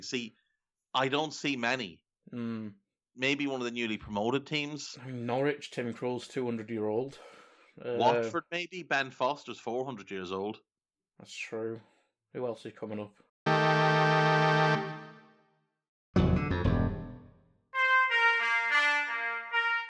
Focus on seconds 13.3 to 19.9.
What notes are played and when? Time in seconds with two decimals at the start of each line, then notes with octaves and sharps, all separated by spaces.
13.46 D#3 A3 G4
16.16 F1 E2 A2 F#3
16.36 D3
16.50 F2
16.64 E1 G2
17.74 C5
18.11 A#4
18.40 A#3
18.71 D4
19.08 A#3
19.52 A#4